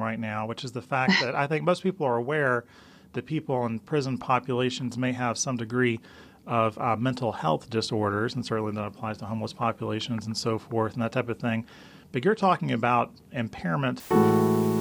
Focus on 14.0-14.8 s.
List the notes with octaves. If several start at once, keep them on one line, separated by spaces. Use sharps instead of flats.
A2 E3 G#3 F#4 A4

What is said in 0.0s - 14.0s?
right now, which is the fact that I think most people are aware that people in prison populations may have some degree of uh, mental health disorders, and certainly that applies to homeless populations and so forth, and that type of thing. But you're talking about impairment